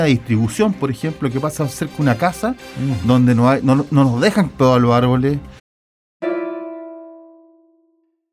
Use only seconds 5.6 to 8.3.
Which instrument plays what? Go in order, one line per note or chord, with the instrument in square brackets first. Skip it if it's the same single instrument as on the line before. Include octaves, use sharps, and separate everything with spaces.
[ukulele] E4 F4 D5 E5